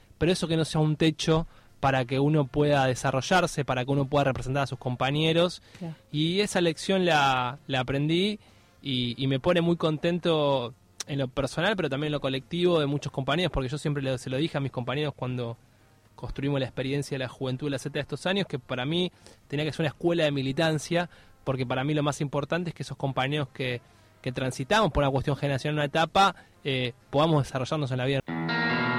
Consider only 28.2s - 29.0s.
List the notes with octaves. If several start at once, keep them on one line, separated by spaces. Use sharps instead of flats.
E2
A#3
B2